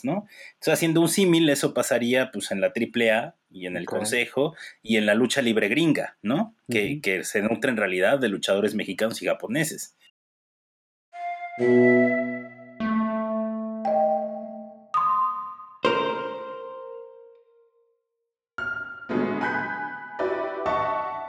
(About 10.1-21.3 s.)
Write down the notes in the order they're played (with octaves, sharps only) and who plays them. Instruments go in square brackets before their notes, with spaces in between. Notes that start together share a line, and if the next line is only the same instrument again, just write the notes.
[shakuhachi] F5
[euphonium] B2 [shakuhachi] E5
[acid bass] A3
[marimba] D#5 G5
C6 D#6
[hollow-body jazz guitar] A#4 C5
[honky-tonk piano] F6
D3 F#3 G#3 A3 B3
G#5 B5 F#6 G6 B6
E4 F#4 G4 B4 D5
D#5 E5 F#5 A5 C#6